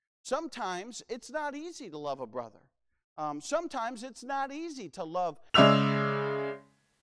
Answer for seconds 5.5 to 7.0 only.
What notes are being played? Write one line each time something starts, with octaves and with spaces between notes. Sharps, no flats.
C#3 G#3 D5 E5 E6 F7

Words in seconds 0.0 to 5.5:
Sometimes it's not easy to love a brother. Um, sometimes it's not easy to love